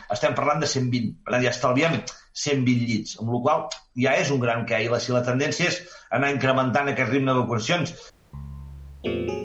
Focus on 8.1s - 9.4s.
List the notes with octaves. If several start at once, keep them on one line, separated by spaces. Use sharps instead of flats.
C#2
F2 A#2 F3 G3 A3 B3
F#3 G#4